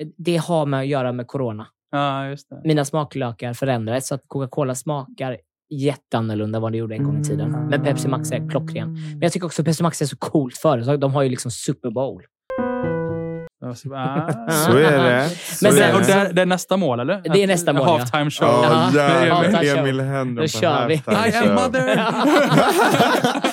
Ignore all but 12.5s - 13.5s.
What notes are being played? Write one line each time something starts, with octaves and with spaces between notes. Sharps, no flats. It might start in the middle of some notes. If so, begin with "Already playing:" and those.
Already playing: C5
B3
E3 B4
E3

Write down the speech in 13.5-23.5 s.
Så, ah. Så är det. Så Men är sen- det. Och det, det är nästa mål, eller? Det är nästa mål, ja. Halftime show. Ja, halftime show. Emil Henron Då på kör vi. I am mother.